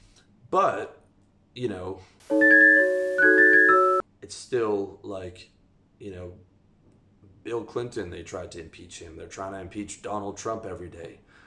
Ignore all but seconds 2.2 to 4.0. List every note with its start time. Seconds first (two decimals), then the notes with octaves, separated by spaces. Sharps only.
2.30 D#4 A4 C#5
2.41 A6
2.51 G#6
2.61 A6
2.76 F#4 C#5
3.18 F#6
3.22 D#4 F#4 A4 C#5 G#6
3.38 A6
3.53 G#6
3.69 F#4 C#5 E6